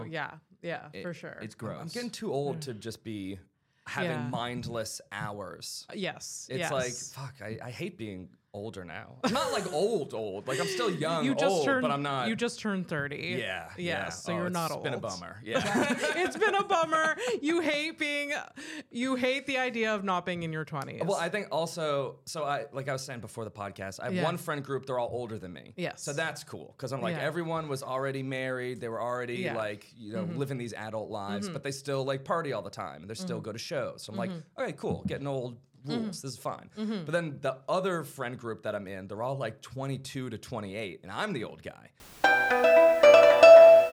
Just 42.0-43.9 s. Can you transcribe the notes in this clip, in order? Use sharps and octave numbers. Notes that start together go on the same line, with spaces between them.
B2 G5
B3
E5
E4
B2 D5
E5
D5
B2
E5
B2